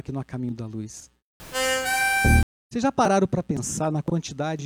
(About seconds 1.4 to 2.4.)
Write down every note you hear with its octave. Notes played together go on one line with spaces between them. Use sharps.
C4
G5
D#1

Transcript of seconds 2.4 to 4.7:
Vocês já pararam para pensar na quantidade